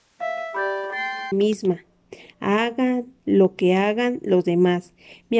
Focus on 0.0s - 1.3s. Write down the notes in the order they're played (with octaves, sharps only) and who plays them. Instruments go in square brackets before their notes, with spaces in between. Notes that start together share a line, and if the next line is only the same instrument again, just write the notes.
[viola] E5 [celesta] F5
[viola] G4 D5 [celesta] B5 G6 A6
[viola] G5 C6 [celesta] A6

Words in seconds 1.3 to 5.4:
misma. Hagan lo que hagan los demás. Mi